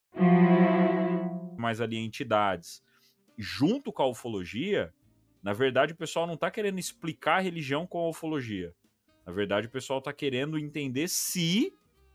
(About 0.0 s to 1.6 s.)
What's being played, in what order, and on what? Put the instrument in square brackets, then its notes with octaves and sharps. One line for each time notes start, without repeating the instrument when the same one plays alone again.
[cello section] F3 F#3 E4 F#4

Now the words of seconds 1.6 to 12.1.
mais ali entidades junto com a ufologia, na verdade o pessoal não está querendo explicar a religião com a ufologia. Na verdade o pessoal está querendo entender se,